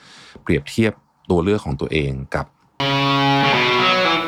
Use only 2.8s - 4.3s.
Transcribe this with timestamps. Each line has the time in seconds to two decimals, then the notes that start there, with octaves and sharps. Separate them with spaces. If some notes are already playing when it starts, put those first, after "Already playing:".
Already playing: C#3
3.43 C#3
3.53 B2
3.79 F#3
4.05 E3